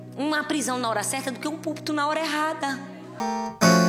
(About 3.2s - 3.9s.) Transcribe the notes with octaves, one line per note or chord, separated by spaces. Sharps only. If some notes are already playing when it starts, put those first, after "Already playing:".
Already playing: A3 G4 A#4
F3 A3 C#4 F#4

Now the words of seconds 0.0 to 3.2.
uma prisão na hora certa do que um púlpito na hora errada.